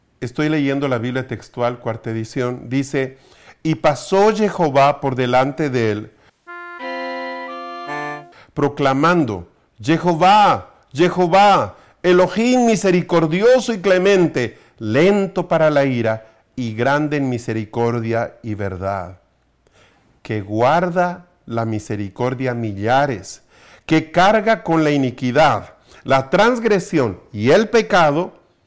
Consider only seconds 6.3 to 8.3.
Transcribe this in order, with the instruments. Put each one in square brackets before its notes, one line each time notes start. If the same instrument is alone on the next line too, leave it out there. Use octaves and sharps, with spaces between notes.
[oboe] F4
[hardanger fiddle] C4 F4 [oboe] B5
[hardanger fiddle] F4 [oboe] D6
[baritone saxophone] D3 [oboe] D5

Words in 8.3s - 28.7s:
proclamando, Jehová, Jehová, Elohim misericordioso y clemente, lento para la ira y grande en misericordia y verdad, que guarda la misericordia millares, que carga con la iniquidad, la transgresión y el pecado,